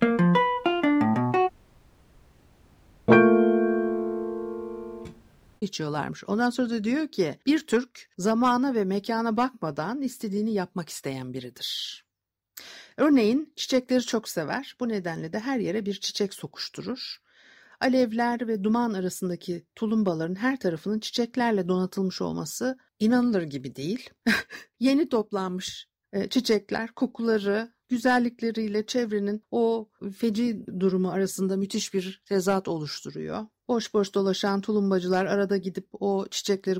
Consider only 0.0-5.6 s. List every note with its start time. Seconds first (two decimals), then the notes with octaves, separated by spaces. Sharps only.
0.02 A#3
0.19 F3
0.35 B4
0.66 F4
0.83 D4
1.01 A2
1.16 B2
1.34 F#4
3.08 A3 A#3 F4 C#6 G6 D7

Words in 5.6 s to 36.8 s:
içiyorlarmış. Ondan sonra da diyor ki bir Türk zamana ve mekana bakmadan istediğini yapmak isteyen biridir. Örneğin çiçekleri çok sever. Bu nedenle de her yere bir çiçek sokuşturur. Alevler ve duman arasındaki tulumbaların her tarafının çiçeklerle donatılmış olması inanılır gibi değil. Yeni toplanmış e, çiçekler kokuları, güzellikleriyle çevrenin o feci durumu arasında müthiş bir tezat oluşturuyor. Boş boş dolaşan tulumbacılar arada gidip o çiçekleri